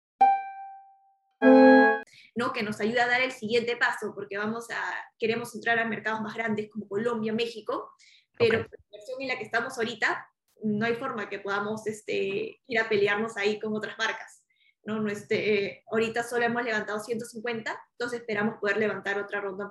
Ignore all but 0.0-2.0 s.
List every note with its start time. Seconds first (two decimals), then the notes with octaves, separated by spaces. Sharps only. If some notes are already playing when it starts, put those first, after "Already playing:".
0.21 G5
1.42 A3 C4 G#5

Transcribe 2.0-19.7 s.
¿no? Que nos ayude a dar el siguiente paso, porque vamos a, queremos entrar a mercados más grandes como Colombia, México, pero okay. la versión en la que estamos ahorita, no hay forma que podamos este, ir a pelearnos ahí con otras marcas. ¿no? no este, eh, ahorita solo hemos levantado 150, entonces esperamos poder levantar otra ronda un